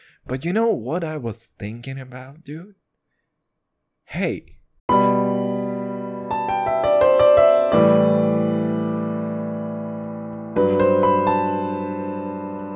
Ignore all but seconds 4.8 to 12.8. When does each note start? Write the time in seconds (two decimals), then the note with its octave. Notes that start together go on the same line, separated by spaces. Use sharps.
4.89 B2 G3 B5
6.31 A5
6.48 G5
6.66 E5
6.84 D5
7.01 C5
7.19 D5
7.37 E5
7.72 A2 E3 G3 D5
10.56 G2 F#3 B4
10.80 C5
11.03 B5
11.27 A5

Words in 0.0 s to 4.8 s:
But you know what I was thinking about, dude? Hey,